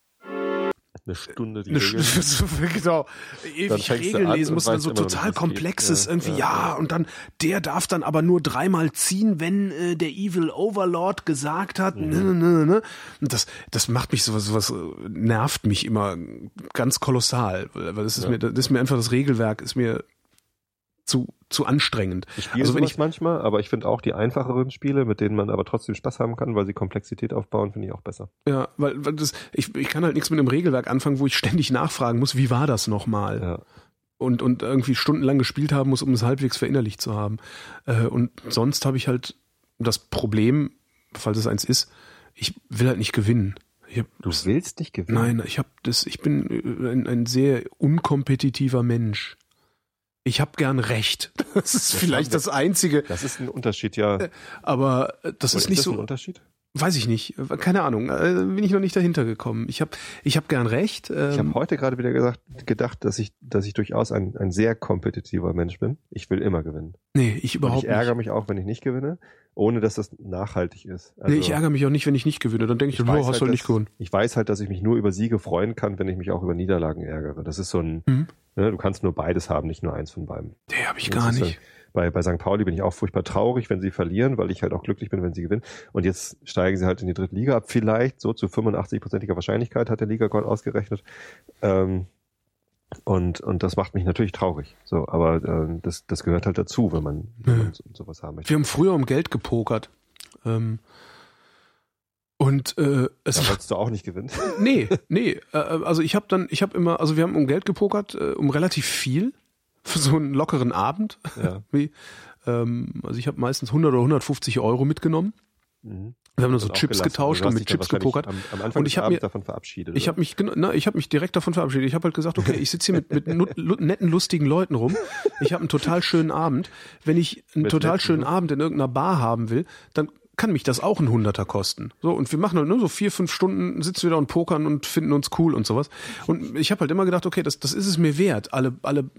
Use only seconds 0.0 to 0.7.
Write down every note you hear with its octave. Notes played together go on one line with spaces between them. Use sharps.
G3 C#4 F4 A4